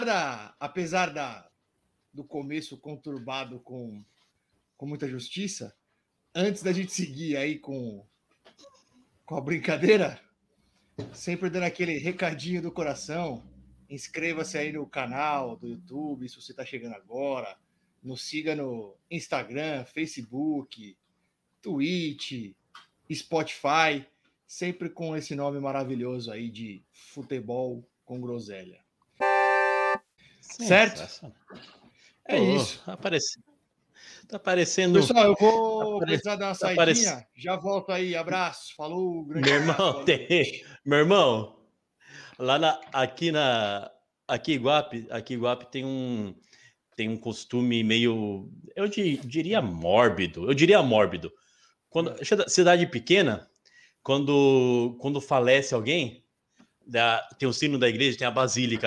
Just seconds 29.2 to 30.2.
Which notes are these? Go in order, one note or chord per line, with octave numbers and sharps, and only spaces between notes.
G4 C5 D5 G5 A5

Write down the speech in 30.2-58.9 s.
Certo? É Pô, isso. Aparece... Tá aparecendo. Pessoal, eu vou Apare- precisar dar uma tá saidinha. Já volto aí. Abraço. Falou, grande Meu irmão, tem... meu irmão, lá na, aqui na aqui Iguape, aqui Iguape tem um tem um costume meio, eu di- diria mórbido, eu diria mórbido. Quando cidade pequena, quando quando falece alguém, da- tem o sino da igreja, tem a basílica